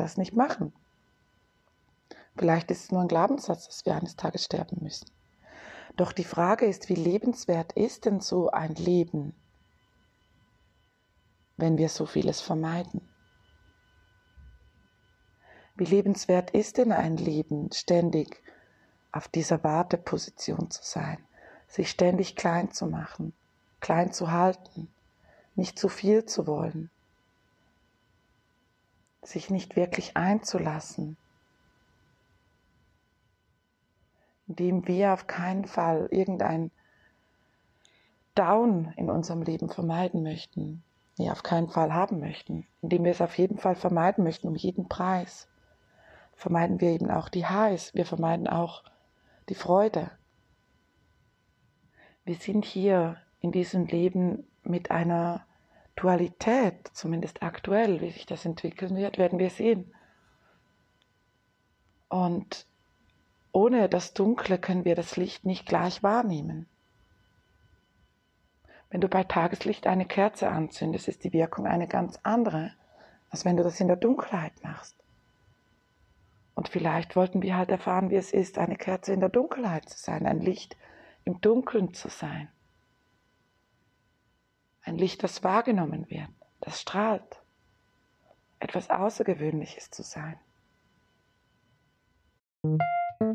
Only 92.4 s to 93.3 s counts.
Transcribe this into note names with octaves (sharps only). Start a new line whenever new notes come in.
D#3
F5
A3